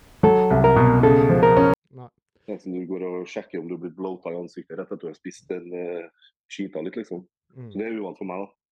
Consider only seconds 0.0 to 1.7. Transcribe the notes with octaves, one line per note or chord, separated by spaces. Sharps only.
F#3 A4
C2
A#4
B2
C#3 A4
F3
A#4
C#4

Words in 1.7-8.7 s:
Nei. Som du går og sjekker om du blir blota i ansiktet rett etter at du har spist en uh, skita litt, liksom. Mm. Så det er uvant for meg, da.